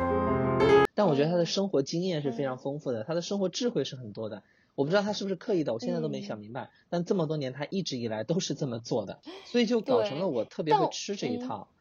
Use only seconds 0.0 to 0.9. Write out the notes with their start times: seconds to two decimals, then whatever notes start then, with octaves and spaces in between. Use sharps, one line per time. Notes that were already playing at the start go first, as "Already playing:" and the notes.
Already playing: F2 C4 C5
0.10 G#3
0.27 C3
0.43 F3
0.60 C#3 A4
0.69 G#4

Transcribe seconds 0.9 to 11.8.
但我觉得她的生活经验是非常丰富的，她的生活智慧是很多的。我不知道她是不是刻意的，我现在都没想明白。但这么多年，她一直以来都是这么做的，所以就搞成了我特别会吃这一套。